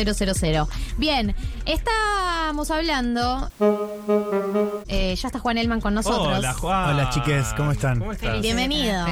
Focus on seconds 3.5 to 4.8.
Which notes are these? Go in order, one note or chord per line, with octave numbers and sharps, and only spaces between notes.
G#3
G#3
G3
G#3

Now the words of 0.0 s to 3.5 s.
000. Bien, estamos hablando.